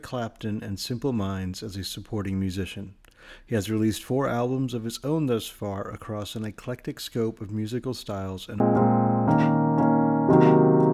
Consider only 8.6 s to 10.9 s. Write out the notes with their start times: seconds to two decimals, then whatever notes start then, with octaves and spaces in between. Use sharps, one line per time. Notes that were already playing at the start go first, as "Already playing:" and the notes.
Already playing: A#2 G#3 C4
8.75 A#2 G#3 C4
9.27 D#3 A#3 C#4
9.78 D#3 A#3 C#4
10.29 C3 D#3 F#3 A#3